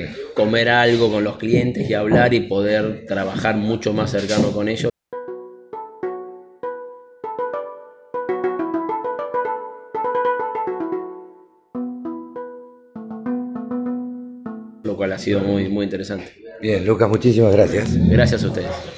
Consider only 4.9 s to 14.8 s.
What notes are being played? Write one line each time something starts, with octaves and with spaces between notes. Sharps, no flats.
B4
F#4
A4
F#4
B4
A4
B4
D5
B4
F#4
F#4
E4
E4
A4
B4
D5
B4
A4
A4
B4
B4
B4
A4
A4
F#4
E4
F#4
B3
E4
B4
A3
A3
B3
A3
B3
B3
A3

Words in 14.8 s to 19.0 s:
lo cual ha sido muy, muy interesante. Bien, Lucas, muchísimas gracias. Gracias a ustedes.